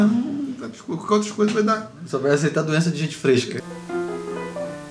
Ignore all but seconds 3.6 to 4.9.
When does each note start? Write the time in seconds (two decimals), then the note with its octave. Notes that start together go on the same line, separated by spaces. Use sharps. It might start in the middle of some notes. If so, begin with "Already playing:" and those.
Already playing: F3 B3 E4
3.70 B4
3.89 F3 F4
4.08 E4 G#4
4.27 F3 G#4
4.36 B4
4.46 B4
4.56 D5
4.65 D3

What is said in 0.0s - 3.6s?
hum, Qualquer outras coisas vai dar Só vai aceitar doença de gente fresca.